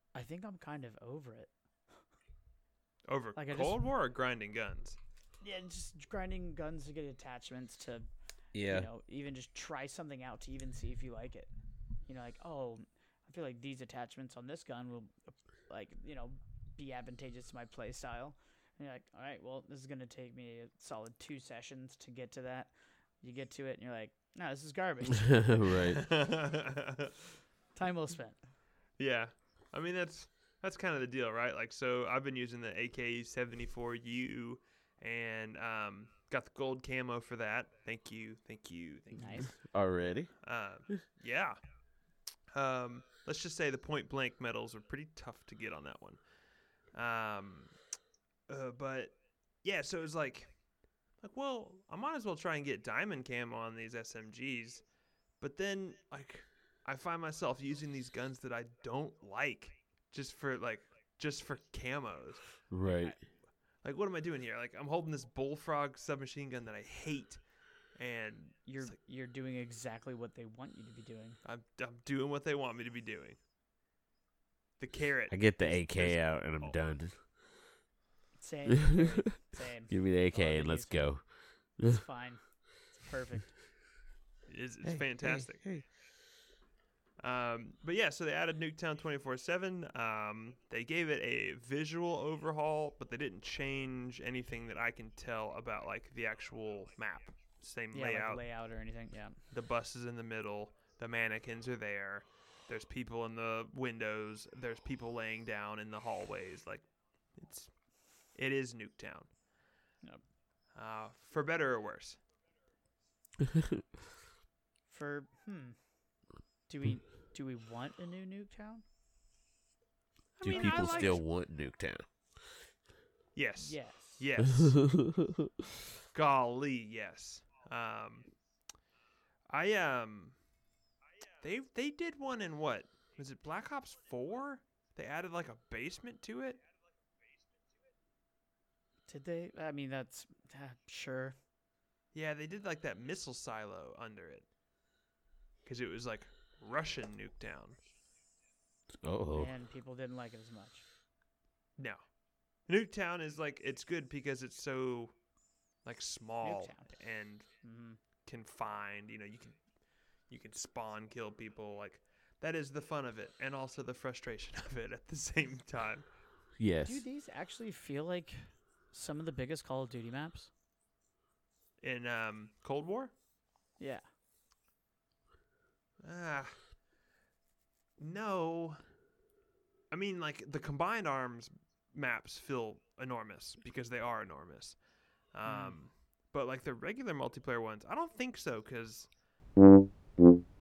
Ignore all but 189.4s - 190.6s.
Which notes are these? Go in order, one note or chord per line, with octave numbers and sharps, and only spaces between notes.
G2
F2